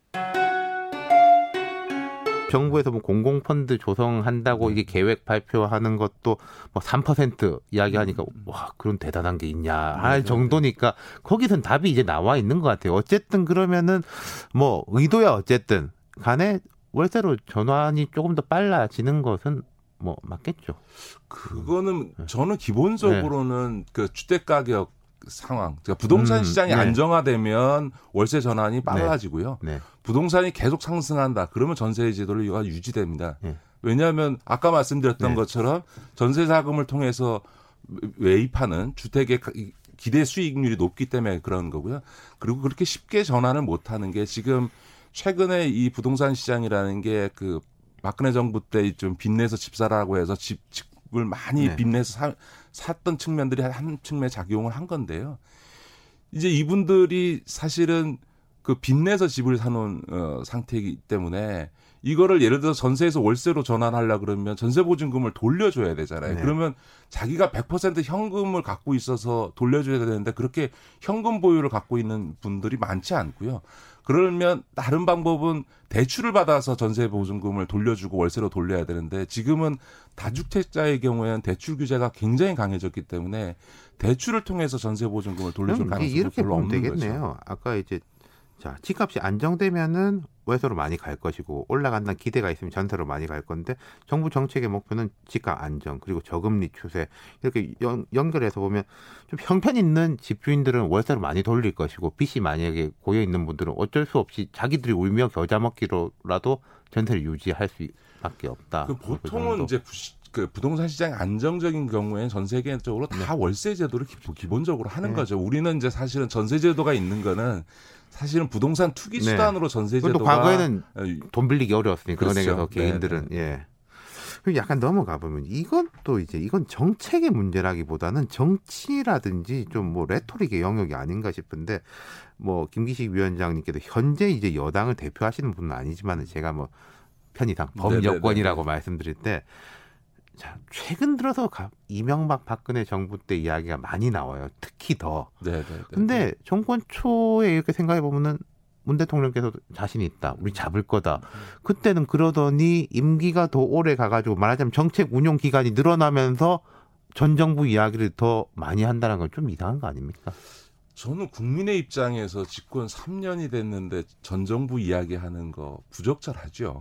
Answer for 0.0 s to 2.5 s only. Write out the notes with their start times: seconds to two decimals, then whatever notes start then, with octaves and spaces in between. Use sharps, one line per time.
0.14 F#3
0.34 F#4
0.92 D4
1.10 F5
1.54 F#4
1.90 C#4
2.26 A4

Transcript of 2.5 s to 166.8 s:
정부에서 뭐 공공펀드 조성한다고 이게 계획 발표하는 것도 뭐 3% 이야기하니까 와 그런 대단한 게 있냐 할 음. 네, 정도니까 거기선 답이 이제 나와 있는 것 같아요. 어쨌든 그러면은 뭐 의도야 어쨌든 간에 월세로 전환이 조금 더 빨라지는 것은 뭐 맞겠죠. 그거는 네. 저는 기본적으로는 그 주택 가격 상황, 그러니까 부동산 음, 시장이 네. 안정화되면 월세 전환이 빨라지고요. 네. 부동산이 계속 상승한다. 그러면 전세 제도가 유지됩니다. 네. 왜냐하면 아까 말씀드렸던 네. 것처럼 전세 자금을 통해서 매입하는 주택의 기대 수익률이 높기 때문에 그런 거고요. 그리고 그렇게 쉽게 전환을 못 하는 게 지금 최근에 이 부동산 시장이라는 게 그 박근혜 정부 때 좀 빚내서 집 사라고 해서 집 집을 많이 네. 빚내서 사, 샀던 측면들이 한 측면에 작용을 한 건데요. 이제 이분들이 사실은 그 빚내서 집을 사놓은 어, 상태이기 때문에 이거를 예를 들어 전세에서 월세로 전환하려 그러면 전세 보증금을 돌려줘야 되잖아요. 네. 그러면 자기가 100% 현금을 갖고 있어서 돌려줘야 되는데 그렇게 현금 보유를 갖고 있는 분들이 많지 않고요. 그러면 다른 방법은 대출을 받아서 전세 보증금을 돌려주고 월세로 돌려야 되는데 지금은 다주택자의 경우에는 대출 규제가 굉장히 강해졌기 때문에 대출을 통해서 전세 보증금을 돌려줄 가능성이 별로 없는 되겠네요. 거죠. 아까 이제 자 집값이 안정되면은 월세로 많이 갈 것이고 올라간다는 기대가 있으면 전세로 많이 갈 건데 정부 정책의 목표는 집값 안정 그리고 저금리 추세 이렇게 연, 연결해서 보면 좀 형편 있는 집주인들은 월세로 많이 돌릴 것이고 빚이 만약에 고여 있는 분들은 어쩔 수 없이 자기들이 울며 겨자 먹기로라도 전세를 유지할 수밖에 없다. 그뭐 보통은 정도. 이제 부, 그 부동산 시장이 안정적인 경우에는 전 세계적으로 다 월세 제도를 기, 본적으로 하는 네. 거죠. 우리는 이제 사실은 전세 제도가 있는 거는 사실은 부동산 투기 네. 수단으로 전세 그것도 제도가 과거에는 어, 돈 빌리기 어려웠으니까 그렇죠. 은행에서 네, 개인들은 예. 그리고 약간 넘어가 보면 이건 또 이제 이건 정책의 문제라기보다는 정치라든지 좀 뭐 레토릭의 영역이 아닌가 싶은데 뭐 김기식 위원장님께서 현재 이제 여당을 대표하시는 분은 아니지만 제가 뭐 편의상 범여권이라고 말씀드릴 때 자, 최근 들어서 가- 이명박 박근혜 정부 때 이야기가 많이 나와요. 특히 더. 네, 네, 네. 근데 정권 초에 이렇게 생각해 보면은 문 대통령께서 자신 있다. 우리 잡을 거다. 그때는 그러더니 임기가 더 오래 가가지고 말하자면 정책 운용 기간이 늘어나면서 전 정부 이야기를 더 많이 한다는 건 좀 이상한 거 아닙니까? 저는 국민의 입장에서 집권 3년이 됐는데 전 정부 이야기하는 거 부적절하죠.